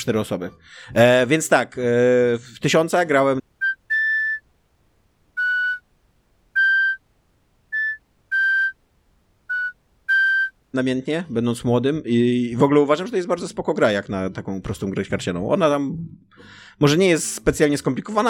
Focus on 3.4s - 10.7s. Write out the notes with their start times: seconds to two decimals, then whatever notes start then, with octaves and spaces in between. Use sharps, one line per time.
3.61 G6
3.90 A6
5.37 F#6
6.56 G6
7.73 A6
8.32 G6
9.49 F#6
10.09 G6